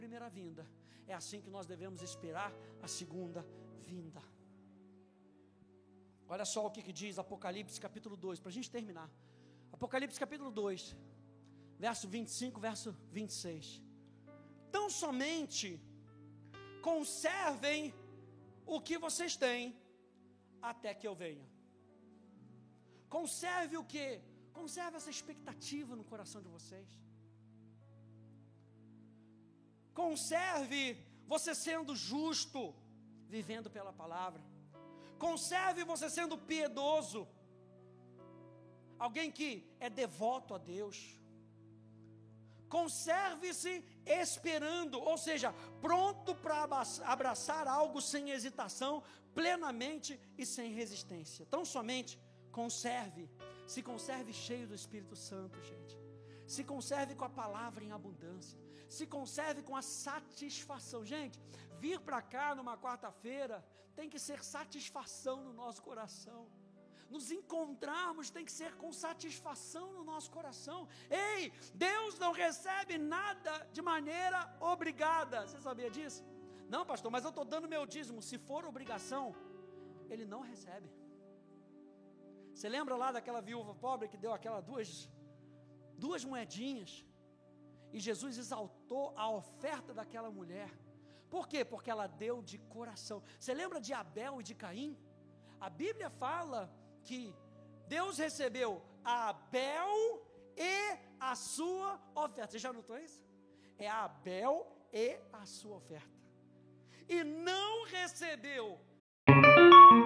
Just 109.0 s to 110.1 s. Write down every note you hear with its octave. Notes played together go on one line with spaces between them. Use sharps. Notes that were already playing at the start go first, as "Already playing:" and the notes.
C#3
D5
F4
C#6
A#3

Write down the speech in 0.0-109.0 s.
primeira vinda. É assim que nós devemos esperar a segunda vinda. Olha só o que, que diz Apocalipse capítulo 2, para a gente terminar. Apocalipse capítulo 2, verso 25, verso 26. Tão somente conservem o que vocês têm até que eu venha. Conserve o que? Conserve essa expectativa no coração de vocês. Conserve você sendo justo, vivendo pela palavra. Conserve você sendo piedoso, alguém que é devoto a Deus. Conserve-se esperando, ou seja, pronto para abraçar algo sem hesitação, plenamente e sem resistência. Tão somente conserve, se conserve cheio do Espírito Santo, gente. Se conserve com a palavra em abundância. Se conserve com a satisfação. Gente, vir para cá numa quarta-feira tem que ser satisfação no nosso coração nos encontrarmos tem que ser com satisfação no nosso coração. Ei, Deus não recebe nada de maneira obrigada. Você sabia disso? Não, pastor, mas eu estou dando meu dízimo. Se for obrigação, Ele não recebe. Você lembra lá daquela viúva pobre que deu aquelas duas, duas moedinhas? E Jesus exaltou a oferta daquela mulher. Por quê? Porque ela deu de coração. Você lembra de Abel e de Caim? A Bíblia fala que Deus recebeu Abel e a sua oferta. Você já notou isso? É Abel e a sua oferta. E não recebeu